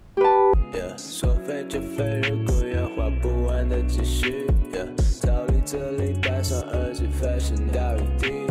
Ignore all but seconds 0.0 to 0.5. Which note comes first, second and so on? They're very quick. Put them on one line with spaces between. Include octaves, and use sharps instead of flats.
G4 B4 A5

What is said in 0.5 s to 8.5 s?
Yeah, 说飞就飞，如果 要花不完的积蓄。Yeah, 逃离这里，戴上耳机，飞行到雨地。